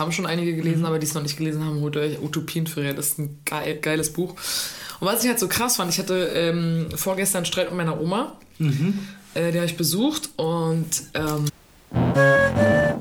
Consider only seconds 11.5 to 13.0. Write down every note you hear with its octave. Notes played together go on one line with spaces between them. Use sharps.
B1 F2 B2
C#3 C#5
F1
G#2 G3 A3 D5
F1 D#2